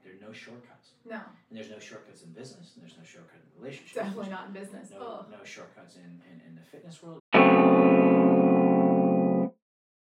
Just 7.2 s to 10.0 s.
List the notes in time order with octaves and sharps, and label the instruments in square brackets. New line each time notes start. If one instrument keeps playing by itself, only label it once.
[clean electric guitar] C#3 F#3 A3 B3 C4